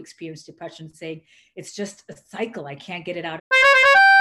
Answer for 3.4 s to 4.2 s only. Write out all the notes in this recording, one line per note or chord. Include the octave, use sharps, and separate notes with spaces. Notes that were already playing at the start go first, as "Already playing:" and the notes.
C5
C#5
C5
C#5
G5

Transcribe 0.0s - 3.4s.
experience depression saying, It's just a cycle. I can't get it out